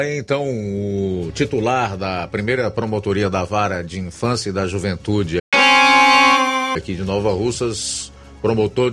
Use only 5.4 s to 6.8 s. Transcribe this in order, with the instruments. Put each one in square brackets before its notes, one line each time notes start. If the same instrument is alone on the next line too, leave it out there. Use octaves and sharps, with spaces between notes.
[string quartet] C4 C6 D6 [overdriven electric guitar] C#4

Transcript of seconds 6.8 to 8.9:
aqui de Nova Russas, promotor